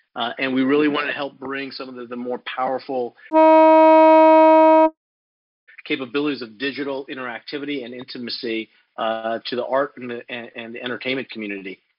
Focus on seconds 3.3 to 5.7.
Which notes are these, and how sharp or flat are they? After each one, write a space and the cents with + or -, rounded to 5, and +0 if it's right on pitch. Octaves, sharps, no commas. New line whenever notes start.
D#4 +35